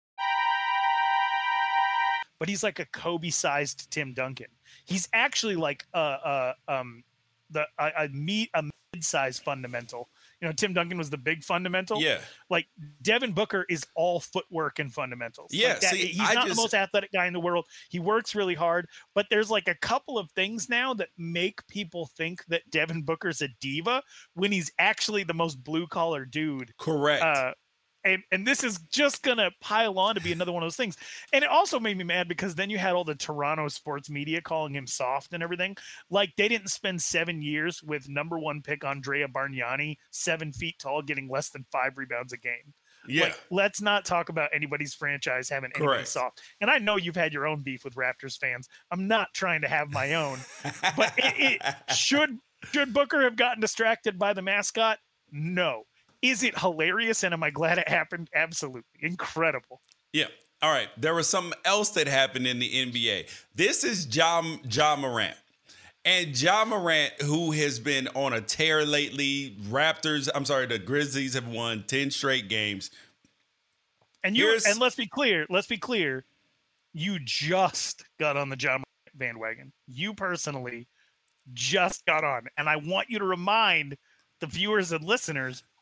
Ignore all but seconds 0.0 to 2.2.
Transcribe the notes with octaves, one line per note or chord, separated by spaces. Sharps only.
G5 A#5 B5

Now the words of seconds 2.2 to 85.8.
but he's like a Kobe sized Tim Duncan. He's actually like a, a um the a, a meet a mid sized fundamental. You know, Tim Duncan was the big fundamental. Yeah. Like Devin Booker is all footwork and fundamentals. Yeah. Like that, see, he's I not just, the most athletic guy in the world. He works really hard, but there's like a couple of things now that make people think that Devin Booker's a diva when he's actually the most blue collar dude. Correct. Uh, and and this is just gonna pile on to be another one of those things. And it also made me mad because then you had all the Toronto sports media calling him soft and everything. Like they didn't spend seven years with number one pick Andrea Bargnani, seven feet tall, getting less than five rebounds a game. Yeah. Like, let's not talk about anybody's franchise having Correct. soft. And I know you've had your own beef with Raptors fans. I'm not trying to have my own, but it, it should Should Booker have gotten distracted by the mascot? No. Is it hilarious and am I glad it happened? Absolutely. Incredible. Yeah. All right. There was something else that happened in the NBA. This is Ja Ja Morant. And Ja Morant, who has been on a tear lately, Raptors, I'm sorry, the Grizzlies have won 10 straight games. And you and let's be clear, let's be clear, you just got on the Ja Morant bandwagon. You personally just got on. And I want you to remind the viewers and listeners